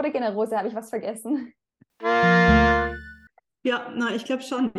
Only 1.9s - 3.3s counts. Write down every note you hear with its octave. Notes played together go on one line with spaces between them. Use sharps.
A#3 F4
F3 A#6
D2 A3
F#6 A6